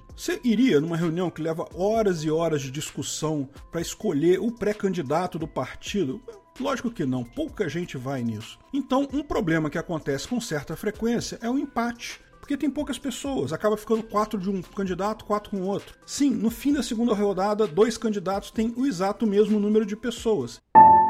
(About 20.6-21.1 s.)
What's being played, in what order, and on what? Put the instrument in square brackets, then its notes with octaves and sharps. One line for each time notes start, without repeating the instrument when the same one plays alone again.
[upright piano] A5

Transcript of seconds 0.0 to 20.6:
Você iria numa reunião que leva horas e horas de discussão para escolher o pré-candidato do partido? Lógico que não, pouca gente vai nisso. Então, um problema que acontece com certa frequência é o empate porque tem poucas pessoas, acaba ficando quatro de um candidato, quatro com outro. Sim, no fim da segunda rodada, dois candidatos têm o exato mesmo número de pessoas.